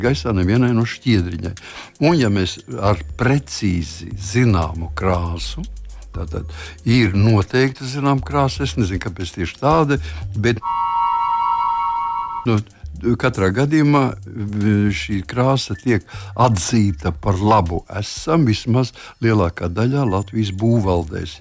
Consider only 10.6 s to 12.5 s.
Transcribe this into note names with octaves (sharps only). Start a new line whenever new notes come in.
A#5 B5 C#6 E6